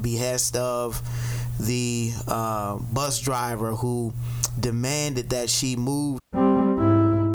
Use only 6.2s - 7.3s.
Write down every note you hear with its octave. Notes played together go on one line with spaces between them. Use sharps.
G3 C4
G#2 E4